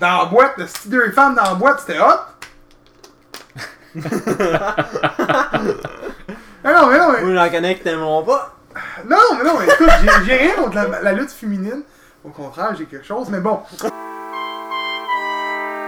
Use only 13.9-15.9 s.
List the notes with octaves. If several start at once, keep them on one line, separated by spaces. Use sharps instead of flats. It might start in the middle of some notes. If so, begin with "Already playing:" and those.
Already playing: A3 E4 G4
C6
C6
A3 D#4 G4 B5